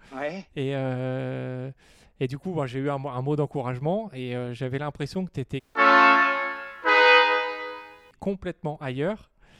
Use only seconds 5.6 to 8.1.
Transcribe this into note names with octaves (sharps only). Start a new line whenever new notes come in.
A3 C#4 F4 A4 C#5
D#4 G#4 B4